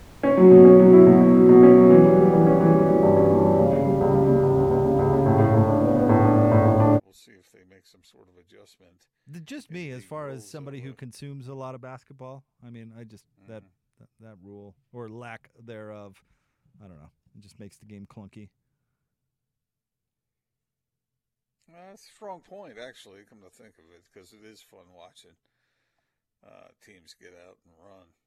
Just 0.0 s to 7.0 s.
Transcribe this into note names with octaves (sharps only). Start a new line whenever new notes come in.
C#4
F#3
B2
C#4
F#3
E4
B2
B2
F#3
B2
C#4
F#3
E3
G3
G3
E3
C#4
E3
G3
E3
G2
C#4
E3
G3
C#3
C#3
G3
C#2
G3
C#3
C#2
C#2
C#2
C#3
C#2
C#3
A2
A2
A2
D4
B3
B3
A2
D4
D4
A2
A2
D4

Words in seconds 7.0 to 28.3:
We'll see if they make some sort of adjustment. Just me, as far as somebody who consumes a lot of basketball. I mean, I just Mm-hmm. that that rule or lack thereof. I don't know. It just makes the game clunky. That's a strong point, actually. Come to think of it, because it is fun watching uh, teams get out and run.